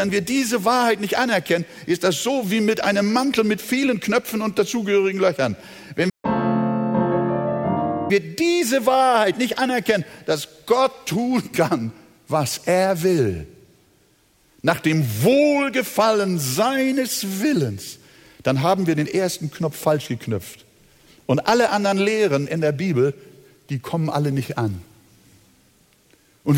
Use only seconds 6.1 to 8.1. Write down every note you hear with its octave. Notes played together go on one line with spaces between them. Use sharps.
C#3 F3 A3 C4 C5
C#3 F3 A3 C4 C5
C#5
D5
E5
G2 D#3 G3 A#3 D4 F5